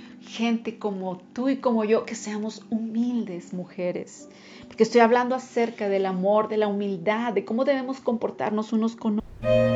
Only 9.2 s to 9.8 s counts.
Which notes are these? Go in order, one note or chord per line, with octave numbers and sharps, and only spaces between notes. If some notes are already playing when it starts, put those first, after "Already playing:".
A#2 C5 D#5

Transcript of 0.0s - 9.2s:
gente como tú y como yo, que seamos humildes mujeres. Porque estoy hablando acerca del amor, de la humildad, de cómo debemos comportarnos unos con